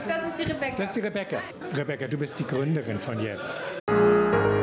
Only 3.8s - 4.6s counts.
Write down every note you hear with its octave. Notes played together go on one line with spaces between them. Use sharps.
A#1 A#2 G#3 G#4
G#1 G#2 G#3 A#4
A#4